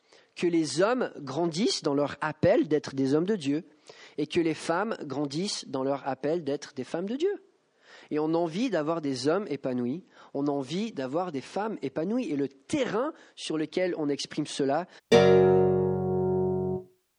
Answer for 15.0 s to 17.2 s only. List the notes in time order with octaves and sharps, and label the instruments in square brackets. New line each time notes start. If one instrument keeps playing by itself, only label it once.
[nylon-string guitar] F#2 C#3 F#3 F#4 A#4 D5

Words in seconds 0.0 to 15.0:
que les hommes grandissent dans leur appel d'être des hommes de Dieu, et que les femmes grandissent dans leur appel d'être des femmes de Dieu. Et on a envie d'avoir des hommes épanouis, on a envie d'avoir des femmes épanouies, et le terrain sur lequel on exprime cela